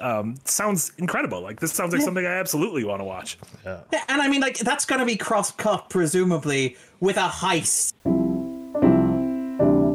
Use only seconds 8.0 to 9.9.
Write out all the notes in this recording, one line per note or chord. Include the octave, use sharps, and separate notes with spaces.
C2 C3 F3 C4 E4
D4
C2 C3 F3 C4 E4
D2 C3 E3 G3 D4